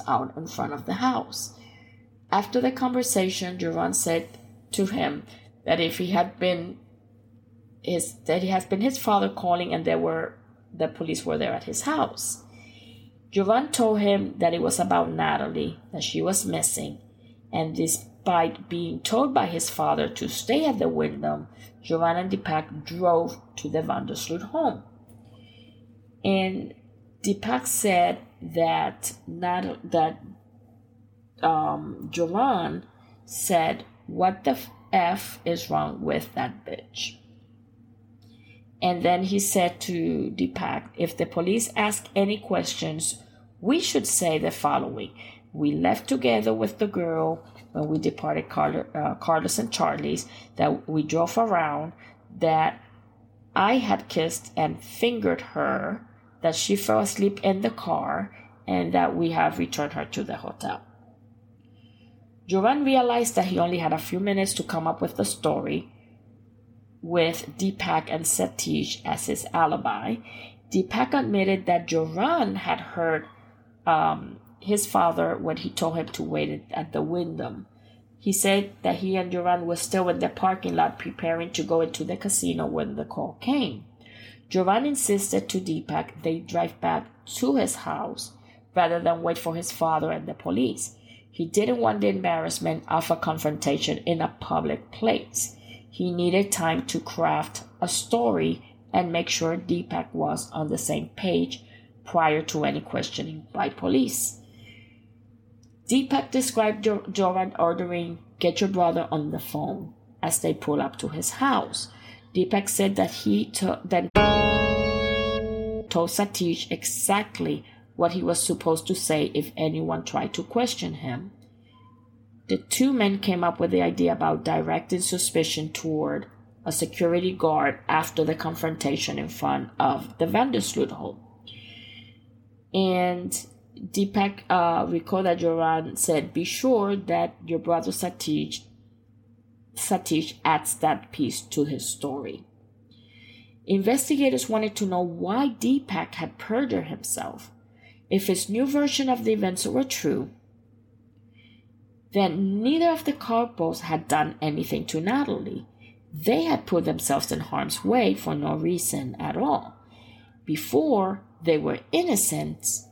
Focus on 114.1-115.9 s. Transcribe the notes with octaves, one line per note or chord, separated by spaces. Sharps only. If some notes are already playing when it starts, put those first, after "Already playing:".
F1 C#2 G#3 A3 C#5